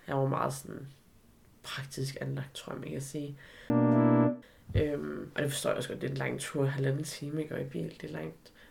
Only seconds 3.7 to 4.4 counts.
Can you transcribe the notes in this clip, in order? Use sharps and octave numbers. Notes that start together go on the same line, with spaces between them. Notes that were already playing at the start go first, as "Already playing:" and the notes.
Already playing: B2 A#3 D4
E4